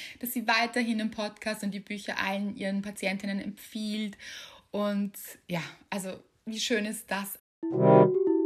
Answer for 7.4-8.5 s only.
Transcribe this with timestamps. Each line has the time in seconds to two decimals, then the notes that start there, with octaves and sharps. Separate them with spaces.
7.63 E4
7.73 C3 D#3 G3 F#4
7.95 F#4
8.14 G4
8.27 E4